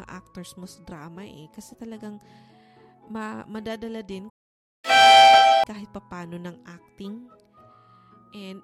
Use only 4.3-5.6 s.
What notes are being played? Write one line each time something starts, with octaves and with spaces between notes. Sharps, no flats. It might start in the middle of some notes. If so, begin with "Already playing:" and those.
E5 G5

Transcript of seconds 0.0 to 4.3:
actors mo sa drama eh. Kasi talagang ma madadala din